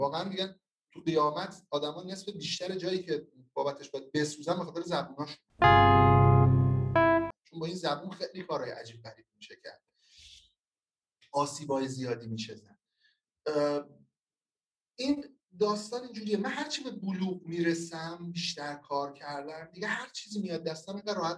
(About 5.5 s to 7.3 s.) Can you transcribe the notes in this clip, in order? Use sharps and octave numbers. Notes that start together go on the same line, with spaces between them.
G1 C3 F4 G#4
E4